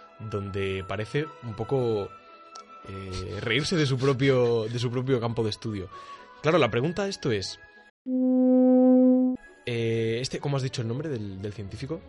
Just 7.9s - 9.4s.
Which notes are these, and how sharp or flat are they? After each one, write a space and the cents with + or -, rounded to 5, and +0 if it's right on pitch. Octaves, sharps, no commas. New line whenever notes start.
C4 -45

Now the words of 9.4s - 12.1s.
eh, este, ¿cómo has dicho el nombre del, del científico?